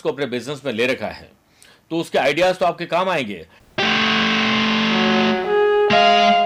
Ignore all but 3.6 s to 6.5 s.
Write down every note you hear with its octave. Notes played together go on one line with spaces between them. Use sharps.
A3 G4
F#3
G#4
G#3 D#5 F5